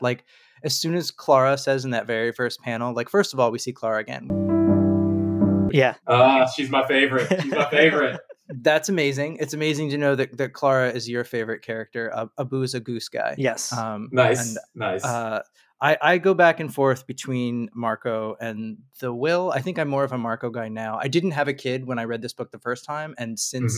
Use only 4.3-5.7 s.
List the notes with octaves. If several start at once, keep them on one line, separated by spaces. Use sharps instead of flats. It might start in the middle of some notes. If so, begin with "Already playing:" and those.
Already playing: G2 E3 G3 D5
E4
G2 E3 G3
G2 E3 G3